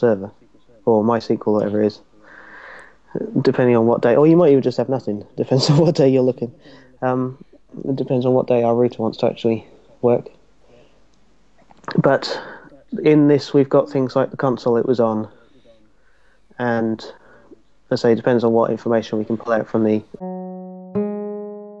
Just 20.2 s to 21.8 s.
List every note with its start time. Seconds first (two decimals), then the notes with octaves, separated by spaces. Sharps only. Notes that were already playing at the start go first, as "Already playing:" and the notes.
Already playing: F#3
20.95 G#3